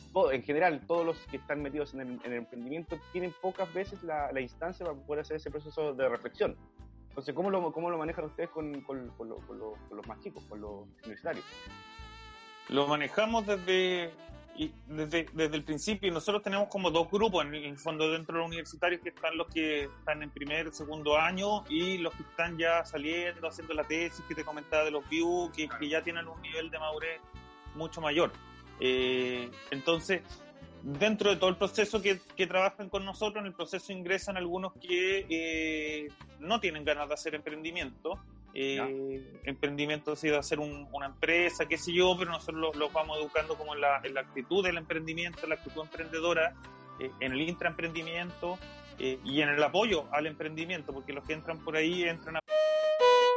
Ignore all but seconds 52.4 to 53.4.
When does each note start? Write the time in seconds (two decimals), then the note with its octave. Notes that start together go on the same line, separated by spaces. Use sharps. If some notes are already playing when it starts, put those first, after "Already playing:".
52.50 D#5
53.01 B4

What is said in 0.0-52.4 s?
en general todos los que están metidos en el, emprendimiento tienen pocas veces la, la, instancia para poder hacer ese proceso de reflexión. Entonces, ¿cómo lo, cómo lo manejan ustedes con, con, con, los más chicos, con los universitarios? Lo manejamos desde, desde, desde el principio. Nosotros tenemos como dos grupos en el fondo dentro de los universitarios que están los que están en primer, segundo año y los que están ya saliendo, haciendo la tesis que te comentaba de los views, que, que ya tienen un nivel de madurez mucho mayor. Eh, entonces, dentro de todo el proceso que, trabajan con nosotros, en el proceso ingresan algunos que eh, no tienen ganas de hacer emprendimiento. Eh, emprendimiento ha sido hacer una empresa, qué sé yo, pero nosotros los, vamos educando como en la, en la, actitud del emprendimiento, en la actitud emprendedora, eh, en el intraemprendimiento, eh, y en el apoyo al emprendimiento, porque los que entran por ahí entran a